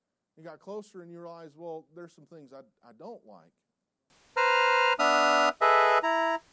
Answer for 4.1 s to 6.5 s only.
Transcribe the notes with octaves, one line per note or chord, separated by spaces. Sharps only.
B4 C5 A#5 F6
B3 D4 E5 D#6 F6
G#4 A4 B4 D#5 E5
E4 A#5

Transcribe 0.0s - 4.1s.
you got closer and you realize, well, there's some things I, I don't like.